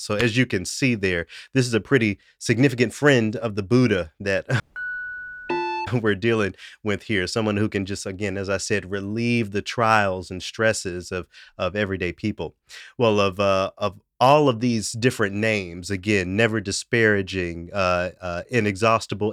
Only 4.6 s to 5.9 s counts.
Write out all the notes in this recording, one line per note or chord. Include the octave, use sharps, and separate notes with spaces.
F#6
F4 A5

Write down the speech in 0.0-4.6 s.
So, as you can see there, this is a pretty significant friend of the Buddha that